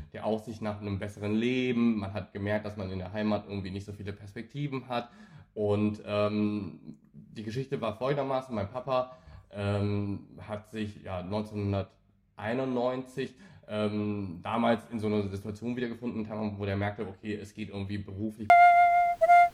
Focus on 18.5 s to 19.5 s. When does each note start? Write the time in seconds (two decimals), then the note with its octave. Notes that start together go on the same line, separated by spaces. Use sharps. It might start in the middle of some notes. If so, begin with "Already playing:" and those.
Already playing: F5
19.21 E5
19.27 F5